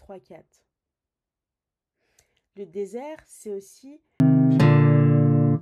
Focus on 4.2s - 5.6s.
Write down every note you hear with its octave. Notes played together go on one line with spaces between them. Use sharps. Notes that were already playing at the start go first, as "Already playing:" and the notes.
Already playing: C3 D#3
A#2 D3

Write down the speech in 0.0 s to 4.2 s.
3.4. Le désert, c'est aussi